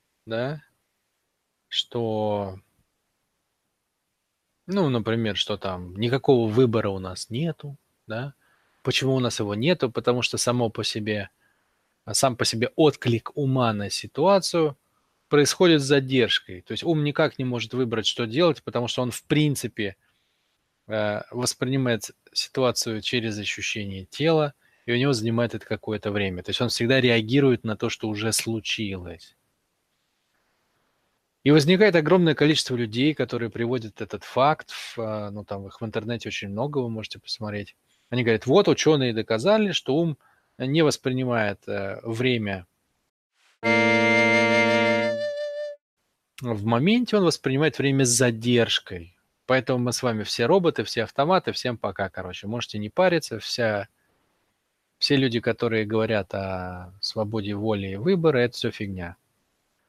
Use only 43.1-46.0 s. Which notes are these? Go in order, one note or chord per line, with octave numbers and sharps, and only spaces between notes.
A2 A#3 D5 C7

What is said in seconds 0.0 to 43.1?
да, что, ну, например, что там никакого выбора у нас нету, да. Почему у нас его нету? Потому что само по себе, сам по себе отклик ума на ситуацию происходит с задержкой. То есть ум никак не может выбрать, что делать, потому что он в принципе э, воспринимает ситуацию через ощущение тела, и у него занимает это какое-то время. То есть он всегда реагирует на то, что уже случилось. И возникает огромное количество людей, которые приводят этот факт, в, а, ну там их в интернете очень много, вы можете посмотреть. Они говорят, вот ученые доказали, что ум не воспринимает э, время